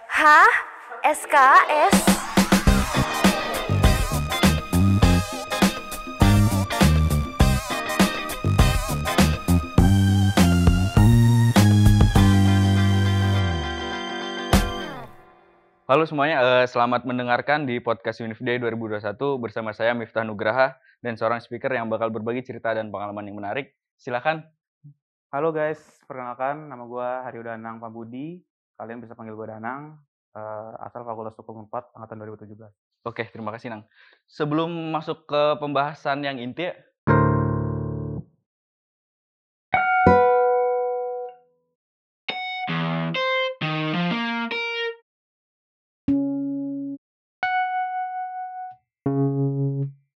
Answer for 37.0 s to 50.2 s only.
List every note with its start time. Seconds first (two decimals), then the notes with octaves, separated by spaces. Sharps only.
37.07 D2 A2 A#4 C5
39.74 F#5 F6
40.06 B4
42.30 F#5
42.69 E2
43.16 C5
43.62 D#3
43.94 F3
44.11 A#3
44.52 A#4
46.08 C#4
47.43 F#5
49.06 C#3